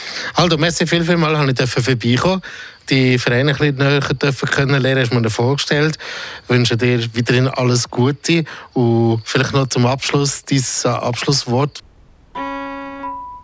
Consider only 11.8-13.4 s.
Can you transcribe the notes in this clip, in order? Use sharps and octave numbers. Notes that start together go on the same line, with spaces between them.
C#4 B5
B5